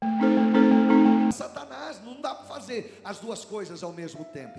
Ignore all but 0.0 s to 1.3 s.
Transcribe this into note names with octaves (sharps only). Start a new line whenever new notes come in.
A3
C4 D#4 A4 C5
A3
C4 D#4 A4 C5
A3
C4 D#4 A4
A3